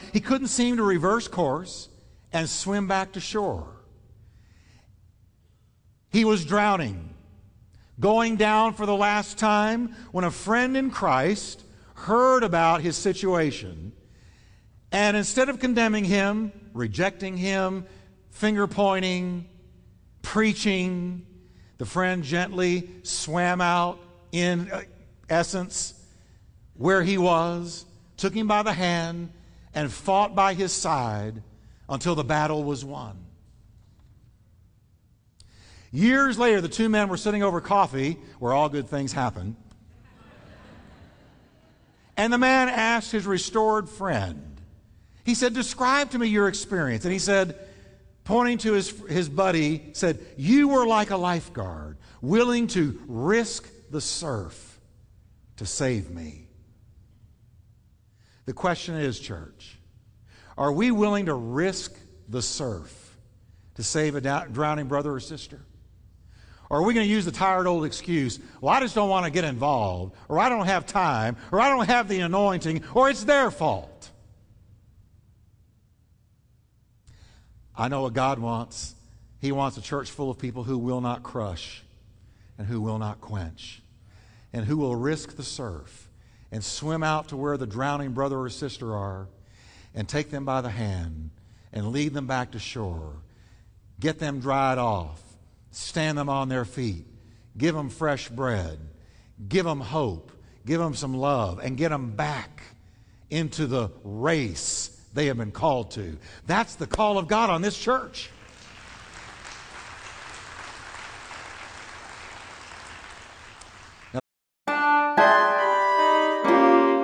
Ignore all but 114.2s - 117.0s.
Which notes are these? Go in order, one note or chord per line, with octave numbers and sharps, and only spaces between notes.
D4 A5
G#4 D5 E5 G5 A5 C6 F#6 G#6
G4 B5
D#4
A#3 C#4 F4 G4